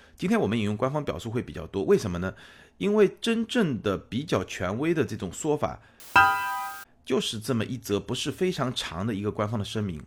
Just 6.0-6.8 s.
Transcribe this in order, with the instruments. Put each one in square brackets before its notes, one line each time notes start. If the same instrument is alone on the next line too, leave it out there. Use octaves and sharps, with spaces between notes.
[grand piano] G5 B5 D#6 F6 G6 E7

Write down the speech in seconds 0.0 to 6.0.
今天我们引用官方表述会比较多，为什么呢？因为真正的比较权威的这种说法，